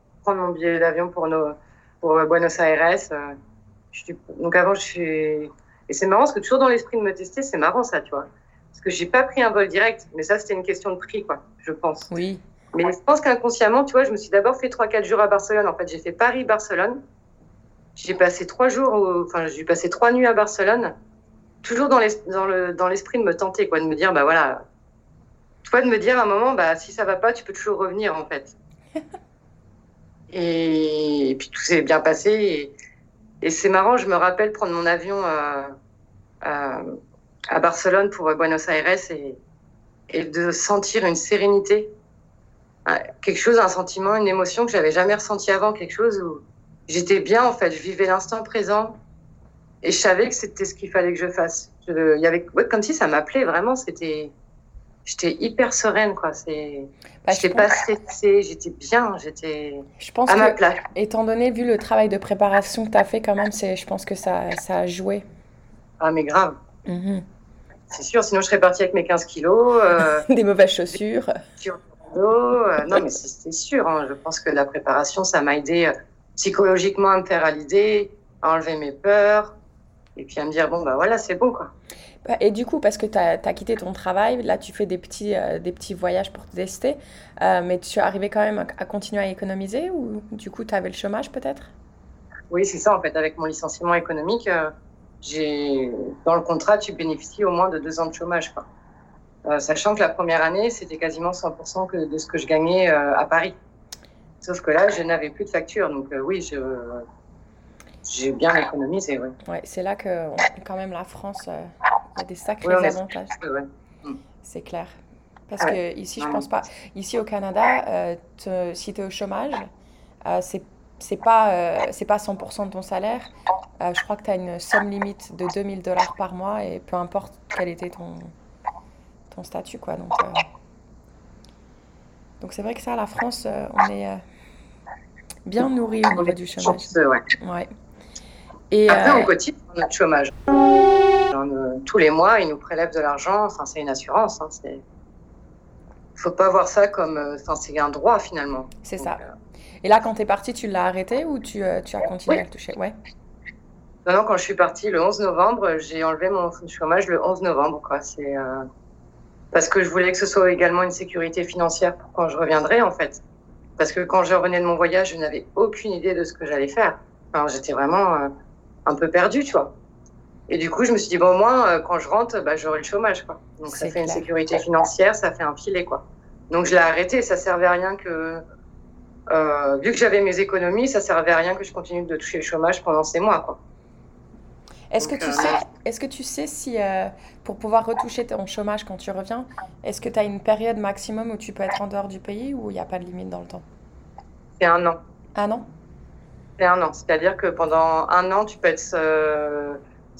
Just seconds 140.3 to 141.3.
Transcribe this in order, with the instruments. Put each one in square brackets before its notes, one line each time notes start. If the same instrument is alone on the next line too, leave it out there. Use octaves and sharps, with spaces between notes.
[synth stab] C#4 [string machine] F#4 [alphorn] G4 [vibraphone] G5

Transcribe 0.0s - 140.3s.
prendre mon billet d'avion pour, nos, pour Buenos Aires. Euh, je suis, donc, avant, je suis. Et c'est marrant parce que toujours dans l'esprit de me tester, c'est marrant ça, tu vois parce que j'ai pas pris un vol direct, mais ça c'était une question de prix, quoi, je pense. Oui. Mais je pense qu'inconsciemment, tu vois, je me suis d'abord fait 3-4 jours à Barcelone. En fait, j'ai fait Paris-Barcelone. J'ai passé trois jours, au... enfin, j'ai passé trois nuits à Barcelone, toujours dans l'esprit le... dans de me tenter, quoi, de me dire, bah voilà, tu vois, de me dire à un moment, bah si ça va pas, tu peux toujours revenir, en fait. et... et, puis tout s'est bien passé. Et, et c'est marrant, je me rappelle prendre mon avion. Euh... Euh à Barcelone pour Buenos Aires et, et de sentir une sérénité, quelque chose, un sentiment, une émotion que j'avais jamais ressenti avant, quelque chose où j'étais bien en fait. Je vivais l'instant présent et je savais que c'était ce qu'il fallait que je fasse. Il y avait comme si ça m'appelait vraiment. C'était, j'étais hyper sereine quoi. C'est, bah, j'étais pas stressée, j'étais bien, j'étais à ma place. Étant donné vu le travail de préparation que tu as fait quand même, c'est, je pense que ça, ça a joué. Ah mais grave. Mhm. C'est sûr, sinon je serais partie avec mes 15 kilos. Euh, Des mauvaises chaussures. Euh, non, mais c'est sûr. Hein. Je pense que la préparation, ça m'a aidé euh, psychologiquement à me faire à l'idée, à enlever mes peurs, et puis à me dire, bon, bah voilà, c'est bon, quoi. Bah, et du coup, parce que tu as, quitté ton travail, là tu fais des petits, des petits voyages pour te tester, mais tu es arrivé quand même à, continuer à économiser ou du coup tu avais le chômage peut-être? Oui, c'est ça en fait. Avec mon licenciement économique, dans le contrat, tu bénéficies au moins de deux ans de chômage. Quoi. Euh, sachant que la première année, c'était quasiment 100% que de ce que je gagnais euh, à Paris. Sauf que là, je n'avais plus de facture. Donc euh, oui, je, j'ai bien économisé. Oui. Ouais, c'est là que quand même la France, a des sacrés avantages. Mm. C'est clair. Parce que ici, je pense pas. Ici au Canada, si tu es au chômage, c'est c'est pas c'est pas 100% de ton salaire. je crois que tu as une somme limite de 2000 dollars par mois et peu importe quel était ton ton statut, quoi. Donc, euh, donc c'est vrai que ça, la France, euh, on est euh, bien nourri au niveau du chômage. Ouais. Et Après, on cotise notre chômage.